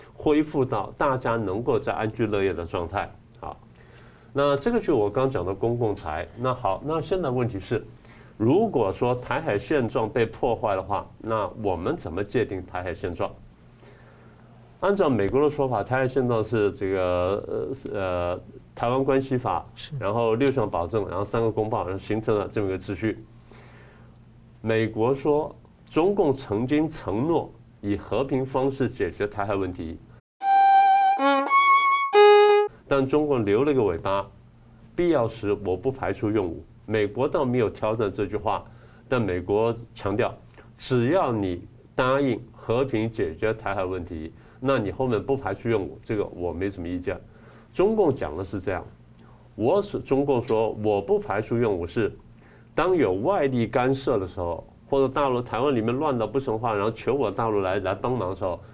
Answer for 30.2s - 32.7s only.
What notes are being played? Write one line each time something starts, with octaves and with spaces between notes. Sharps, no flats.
G5
C#4
C#6
G#4